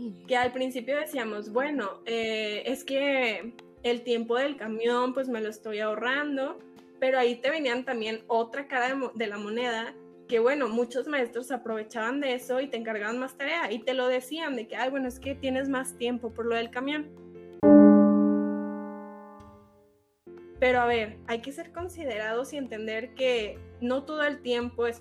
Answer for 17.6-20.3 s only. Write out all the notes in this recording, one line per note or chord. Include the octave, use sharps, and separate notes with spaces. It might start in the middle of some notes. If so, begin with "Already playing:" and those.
G#3 D4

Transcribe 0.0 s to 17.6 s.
Que al principio decíamos, bueno, eh, es que el tiempo del camión pues me lo estoy ahorrando, pero ahí te venían también otra cara de, de la moneda que bueno, muchos maestros aprovechaban de eso y te encargaban más tarea y te lo decían de que, ay, bueno, es que tienes más tiempo por lo del camión.